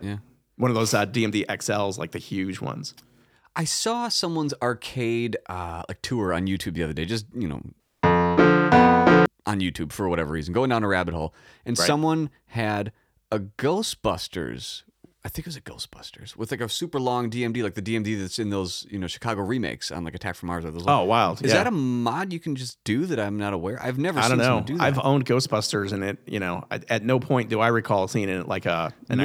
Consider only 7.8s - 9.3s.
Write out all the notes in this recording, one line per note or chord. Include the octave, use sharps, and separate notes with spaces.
F2
D3 F3
F2 B3
D3 F3